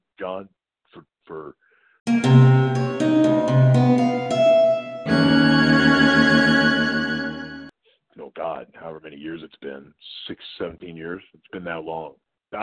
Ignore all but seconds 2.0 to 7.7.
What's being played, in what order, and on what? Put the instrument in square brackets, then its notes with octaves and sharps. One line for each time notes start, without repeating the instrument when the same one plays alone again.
[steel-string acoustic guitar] A#3
C3
C#5
D#4
D2
C3
B3
F5
E5
[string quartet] D#2 C#4 F#6 G#6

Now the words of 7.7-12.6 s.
you know God, however many years it's been, six, seventeen years. It's been that long. I